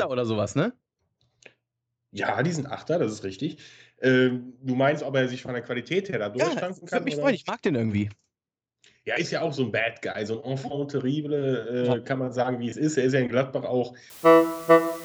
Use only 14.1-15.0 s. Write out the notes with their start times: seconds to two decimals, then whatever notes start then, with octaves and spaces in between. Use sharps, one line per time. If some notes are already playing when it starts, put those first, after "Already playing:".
14.25 E3
14.69 E3